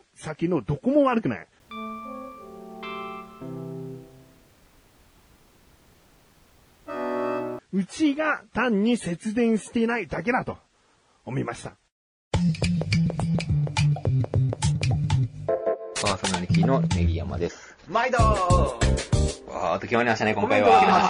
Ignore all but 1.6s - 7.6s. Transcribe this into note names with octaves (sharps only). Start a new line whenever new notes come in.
A3 D6
C4 C#5
F#3 A3 G4
C6 D6 E6
C3 E3
B2 D4 D#4 E5